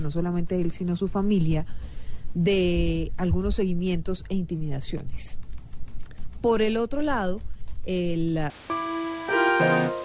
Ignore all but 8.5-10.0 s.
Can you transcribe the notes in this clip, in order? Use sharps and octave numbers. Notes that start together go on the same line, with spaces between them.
E4 D6
F4 G4 A#4 G5
C#3 E3 B3 C5 D#5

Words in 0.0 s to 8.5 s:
no solamente él, sino su familia, de algunos seguimientos e intimidaciones. Por el otro lado, el